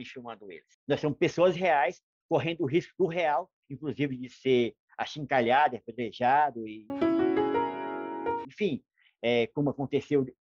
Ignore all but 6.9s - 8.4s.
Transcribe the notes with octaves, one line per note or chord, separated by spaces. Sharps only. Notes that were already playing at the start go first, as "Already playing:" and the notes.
Already playing: C#4
E4
F#4
G#4
A#4
A#4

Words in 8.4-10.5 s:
enfim, é, como aconteceu